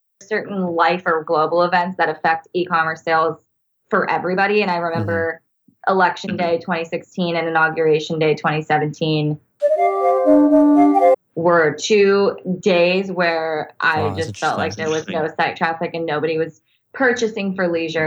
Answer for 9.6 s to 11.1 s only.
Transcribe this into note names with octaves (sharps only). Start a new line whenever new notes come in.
D5
D#5
G4 F5
C5 F5
D4 D#5
D4 D#5
G4 F5
G5
C5 F5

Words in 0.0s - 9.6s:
certain life or global events that affect e-commerce sales for everybody. And I remember mm-hmm. election day 2016 and inauguration day 2017